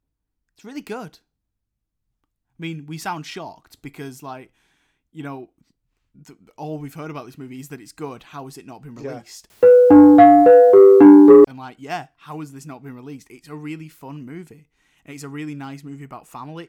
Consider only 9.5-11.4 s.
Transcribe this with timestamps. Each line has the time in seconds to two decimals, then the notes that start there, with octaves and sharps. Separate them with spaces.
9.63 B4
9.90 D4
10.18 F5
10.46 B4
10.73 G4
11.01 D4
11.28 G#4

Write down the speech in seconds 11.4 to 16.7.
And like, yeah, how has this not been released? It's a really fun movie, and it's a really nice movie about family.